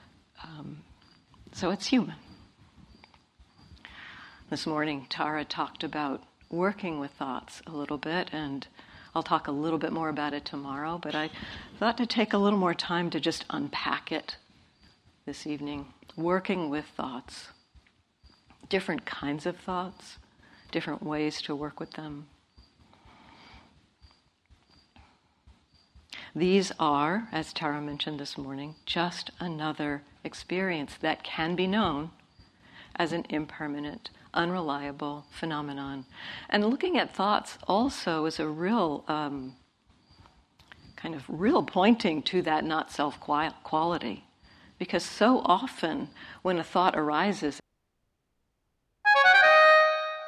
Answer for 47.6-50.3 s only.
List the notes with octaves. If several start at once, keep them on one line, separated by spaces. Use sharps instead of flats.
G#5
C#5
F#5
G5
D#5